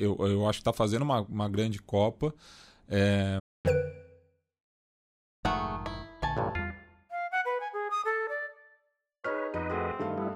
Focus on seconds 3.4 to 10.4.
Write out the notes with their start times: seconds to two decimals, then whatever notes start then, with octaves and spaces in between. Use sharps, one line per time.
3.65 F2 D3 D#3 B4 F#6 D7
5.45 F1 G#2 D#3 F3 A3 G#4 F#5
5.86 E4
6.22 A#1 D3 A3 G#5 A5
6.37 A1 G2 A#2
6.55 E2 G3 F4
7.11 F5
7.32 F#5
7.45 B4
7.60 G#5
7.73 G#4
7.91 D#6
8.05 A4
8.29 D5
9.24 D#4 G#4 B4 C#5 F6
9.54 F2 B3 D#4 B4 D#5
9.69 A3 C4 F#4 G#4
9.99 G2 D#3 A3 F5
10.18 G3 B3 E4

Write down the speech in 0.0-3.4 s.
eu, eu acho que está fazendo uma, uma grande Copa, é,